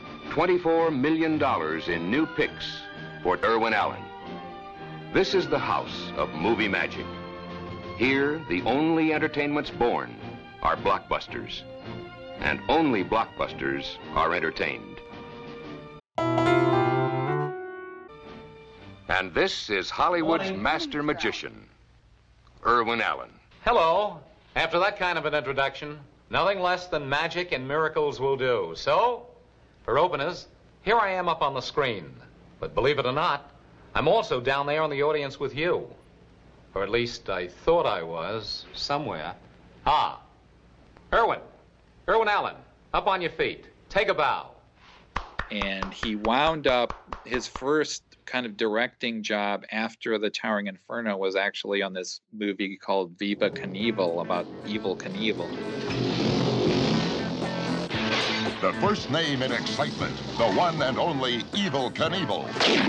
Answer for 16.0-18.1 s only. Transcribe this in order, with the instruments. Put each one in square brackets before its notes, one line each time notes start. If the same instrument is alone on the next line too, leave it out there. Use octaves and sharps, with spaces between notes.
[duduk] B2 [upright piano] E4
[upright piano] E4
[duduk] C3 [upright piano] F4
[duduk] B2 [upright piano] G4
[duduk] B2
C3
C3
[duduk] D3 [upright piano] F#4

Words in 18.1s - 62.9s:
And this is Hollywood's master magician, Irwin Allen. Hello. After that kind of an introduction, nothing less than magic and miracles will do. So, for openers, here I am up on the screen. But believe it or not, I'm also down there in the audience with you. Or at least I thought I was, somewhere. Ah, Irwin. Irwin Allen, up on your feet. Take a bow. And he wound up his first kind of directing job after the Towering Inferno was actually on this movie called Viva Knievel about Evel Knievel. The first name in excitement, the one and only Evel Knievel.